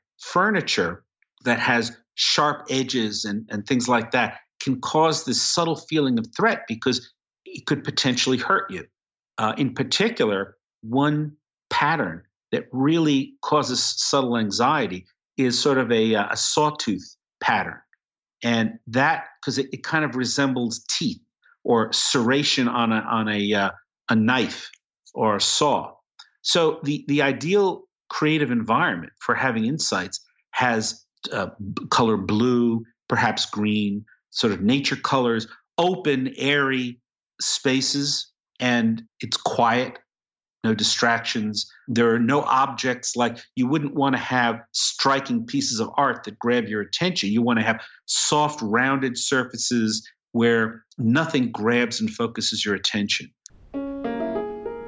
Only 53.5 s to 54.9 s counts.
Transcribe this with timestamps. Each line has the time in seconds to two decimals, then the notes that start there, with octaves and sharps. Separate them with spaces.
53.74 C#4
54.04 A#3
54.20 E4
54.35 G#4
54.66 A#4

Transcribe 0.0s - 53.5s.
furniture that has sharp edges and, and things like that, can cause this subtle feeling of threat because it could potentially hurt you. Uh, in particular, one pattern that really causes subtle anxiety is sort of a, uh, a sawtooth pattern. And that, because it, it, kind of resembles teeth or serration on a, on a, uh, a knife or a saw. So the, the ideal creative environment for having insights has uh, color blue, perhaps green, sort of nature colors, open, airy spaces, and it's quiet, no distractions. There are no objects like you wouldn't want to have striking pieces of art that grab your attention. You want to have soft, rounded surfaces where nothing grabs and focuses your attention.